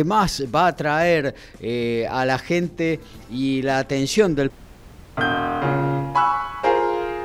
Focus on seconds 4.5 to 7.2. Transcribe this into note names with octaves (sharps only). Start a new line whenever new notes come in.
E1 G6
A#2 C#3
G#5 B5 C#6 E6 F#6
F4 G#4 A#4 C5